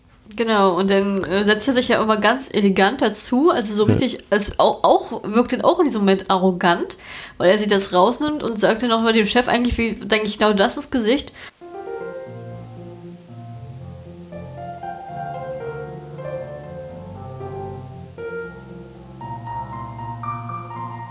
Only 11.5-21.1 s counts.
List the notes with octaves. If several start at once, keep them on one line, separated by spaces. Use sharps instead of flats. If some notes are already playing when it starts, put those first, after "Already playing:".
F4
G4
A#4
F3 C5
A#2
A#1
F3
F3
A#2
F1
F2
F3
F1 D5
F3 F5
F5
F3 G5
D2 F5
G5
F5
D2 C5
D2 A#4
F3
D2
C5
D5
D2
F2 C5
G1
C3
G1 G4
C3
F2
F3 A#4
C2
F3
C2
A#2 A#5
C2 A#5
A#2 C6
A#2 A#5
A#2 D6
F3 D6
A#5
A#2 C6
A#5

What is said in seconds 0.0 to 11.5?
Genau, und dann äh, setzt er sich ja immer ganz elegant dazu, also so richtig, als auch, auch wirkt dann auch in diesem Moment arrogant, weil er sich das rausnimmt und sagt dann auch mal dem Chef eigentlich, wie denke ich genau das ins Gesicht,